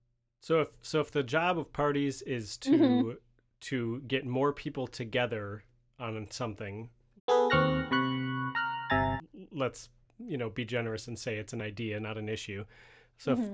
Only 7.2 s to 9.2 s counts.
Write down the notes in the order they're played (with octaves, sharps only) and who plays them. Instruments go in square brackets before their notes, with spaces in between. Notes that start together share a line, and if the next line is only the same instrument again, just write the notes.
[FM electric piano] B3 G#4 A4 B4
D#2 C4 C#6 F6 F#6 A#6
C3 B5 C#6 F#6
A#5 F6 F#6
G1 C3 E5 G#5 A#5 A6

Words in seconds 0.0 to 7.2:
So if so if the job of parties is to mm-hmm. to get more people together on something,